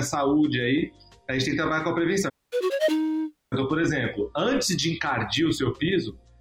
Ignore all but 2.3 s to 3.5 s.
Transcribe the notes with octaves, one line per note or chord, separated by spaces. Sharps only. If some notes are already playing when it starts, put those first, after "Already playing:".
B4
F#4
C#5
D#5
D#4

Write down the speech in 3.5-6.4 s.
Então, por exemplo, antes de encardir o seu piso,